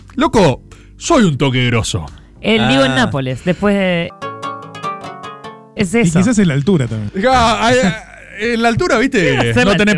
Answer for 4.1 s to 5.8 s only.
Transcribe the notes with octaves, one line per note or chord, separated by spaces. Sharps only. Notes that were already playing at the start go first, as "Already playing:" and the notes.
Already playing: E3 G3
A2 C#4 C#5
G3 C#4 C#5
E3
G#4
G3 A3 G4
C#3 F#3 F#4
G#3 A3 G#4
F3 A3 A4